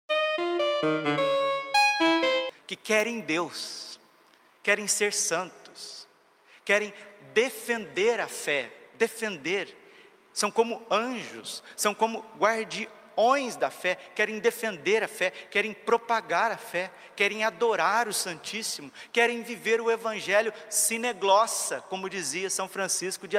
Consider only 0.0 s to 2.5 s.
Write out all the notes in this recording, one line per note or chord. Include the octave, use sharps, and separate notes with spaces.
D#5
F4
D5
D#3
D3
C#5
G#5
E4
C5